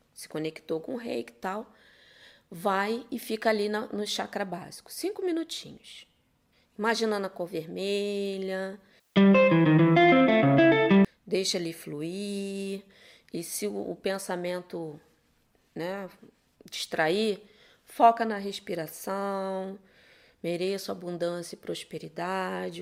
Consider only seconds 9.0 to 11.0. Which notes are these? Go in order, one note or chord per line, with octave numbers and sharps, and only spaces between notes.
G3
C5
E3
D#3
E3
F4
C4
A3
C#3
E4
A4
G3